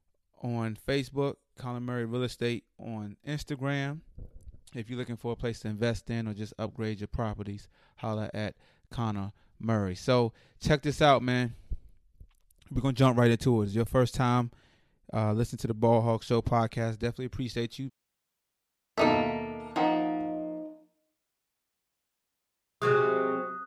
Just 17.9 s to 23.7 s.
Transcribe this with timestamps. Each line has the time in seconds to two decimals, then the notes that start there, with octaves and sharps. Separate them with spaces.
18.98 D#2 B2 A#3 D#4 F4 A4 E5
19.76 F3 A#3 D#4 D#5 F#5
22.82 C3 F#3 G#3 D#6 F#6